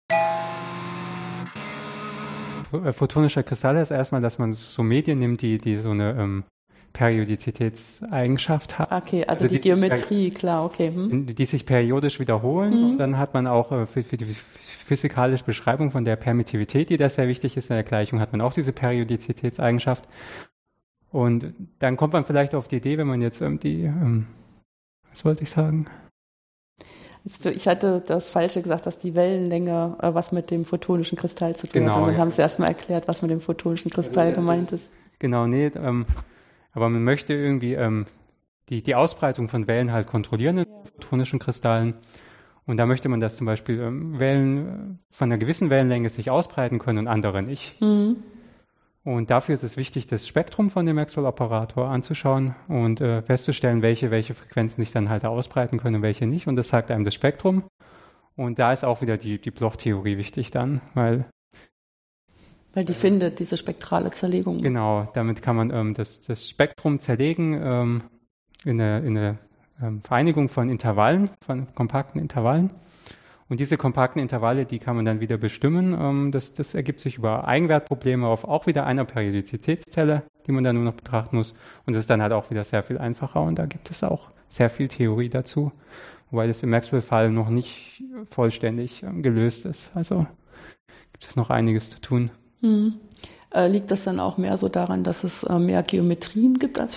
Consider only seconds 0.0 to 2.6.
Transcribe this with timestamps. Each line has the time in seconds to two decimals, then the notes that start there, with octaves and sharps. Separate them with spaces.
0.10 B2 F3 E5 G#5
1.56 D2 G#3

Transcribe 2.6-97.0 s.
äh, photonischer Kristall ist erstmal, dass man so Medien nimmt, die, die so eine ähm, Periodizitätseigenschaft haben. Okay, also, also die, die, Geometrie, klar, okay. Hm. Die sich periodisch wiederholen. Mhm. Und dann hat man auch äh, für, für, die physikalische Beschreibung von der Permittivität, die da sehr wichtig ist in der Gleichung, hat man auch diese Periodizitätseigenschaft. Und dann kommt man vielleicht auf die Idee, wenn man jetzt ähm, die, ähm, was wollte ich sagen? Ich hatte das Falsche gesagt, dass die Wellenlänge äh, was mit dem photonischen Kristall zu tun genau, hat. Und dann ja. haben sie erstmal erklärt, was mit dem photonischen Kristall also, gemeint ist. Genau, nee, ähm, aber man möchte irgendwie ähm, die, die Ausbreitung von Wellen halt kontrollieren in photonischen Kristallen. Und da möchte man, dass zum Beispiel ähm, Wellen äh, von einer gewissen Wellenlänge sich ausbreiten können und andere nicht. Mhm. Und dafür ist es wichtig, das Spektrum von dem Maxwell-Operator anzuschauen und äh, festzustellen, welche, welche Frequenzen sich dann halt ausbreiten können und welche nicht. Und das sagt einem das Spektrum. Und da ist auch wieder die, die Bloch-Theorie wichtig dann, weil weil die findet diese spektrale Zerlegung. Genau, damit kann man ähm, das, das Spektrum zerlegen ähm, in eine, in eine ähm, Vereinigung von Intervallen, von kompakten Intervallen. Und diese kompakten Intervalle, die kann man dann wieder bestimmen. Ähm, das, das ergibt sich über Eigenwertprobleme auf auch wieder einer Periodizitätszelle, die man dann nur noch betrachten muss. Und das ist dann halt auch wieder sehr viel einfacher. Und da gibt es auch sehr viel Theorie dazu, wobei das im Maxwell-Fall noch nicht vollständig ähm, gelöst ist. Also gibt es noch einiges zu tun. Hm. Äh, liegt das dann auch mehr so daran, dass es äh, mehr Geometrien gibt, als